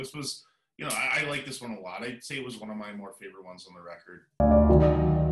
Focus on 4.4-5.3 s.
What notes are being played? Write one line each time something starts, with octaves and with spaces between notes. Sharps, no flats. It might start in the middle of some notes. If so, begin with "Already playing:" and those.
Already playing: D2 D5 F5 G#5
D5
D#3 F#3